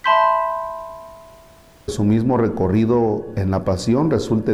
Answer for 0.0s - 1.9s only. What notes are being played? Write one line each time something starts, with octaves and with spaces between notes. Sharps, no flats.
E5 A5 B5 C6 G6 B6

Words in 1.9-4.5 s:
su mismo recorrido en la pasión resulte